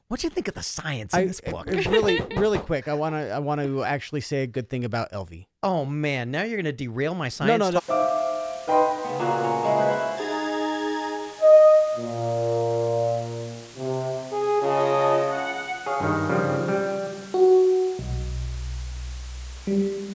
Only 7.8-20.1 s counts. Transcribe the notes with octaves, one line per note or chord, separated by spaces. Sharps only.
C5 E5 F5 D6
B4 D#5 G5 B5 C6
C#3 B3
A#2 A#3 F#4
C#4 A#4
C#3 G#3 E4
F#4 B4 C5
E4
D#4 G#4 A#5 G#6 A6
D#5
A#2
C3
G#4
C#3 F4 D#5 A5
F#5
G#4 C#5 F5
G2 D#3
C#3 F3 G3
G3
F#4
B1
G3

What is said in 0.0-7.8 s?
What do you think of the science in I, this book? uh, really, really quick. I want to. I want to actually say a good thing about Elvie. oh man, now you're going to derail my science No, no, no.